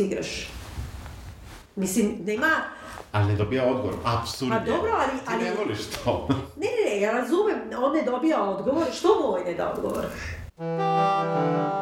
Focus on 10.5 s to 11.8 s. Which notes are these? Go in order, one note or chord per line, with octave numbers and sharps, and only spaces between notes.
E3
G4
G3
E3
D3
G3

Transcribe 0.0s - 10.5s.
igraš? Mislim, nema... Ali ne dobija odgovor, apsurdno. Pa dobro, ali... ali... Ti ne voliš to. ne, ne, ne, ja razumem, on ne dobija odgovor, što mu ovaj ne da odgovor?